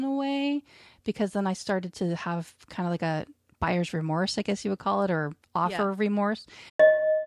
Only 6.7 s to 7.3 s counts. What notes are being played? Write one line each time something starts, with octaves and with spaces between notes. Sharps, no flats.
D#5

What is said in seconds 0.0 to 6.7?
a way because then I started to have kind of like a buyer's remorse, I guess you would call it, or offer Yeah. remorse.